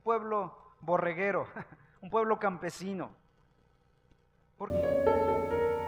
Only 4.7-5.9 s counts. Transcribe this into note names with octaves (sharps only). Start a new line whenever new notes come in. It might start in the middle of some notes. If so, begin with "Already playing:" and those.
Already playing: F2 C#3 F#3 B3 D5
C#5
A4
A4
A#4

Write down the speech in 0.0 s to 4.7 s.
pueblo borreguero, un pueblo campesino. ¿Por